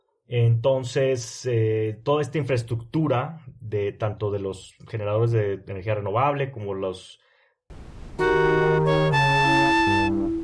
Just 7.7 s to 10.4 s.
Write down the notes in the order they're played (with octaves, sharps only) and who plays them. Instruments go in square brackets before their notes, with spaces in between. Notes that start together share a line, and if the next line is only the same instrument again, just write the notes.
[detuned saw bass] D#3 [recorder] F#4 [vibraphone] G4 A#4 A#5
[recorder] C#5
[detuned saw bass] C#3 [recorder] A5
[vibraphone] E4
[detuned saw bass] G2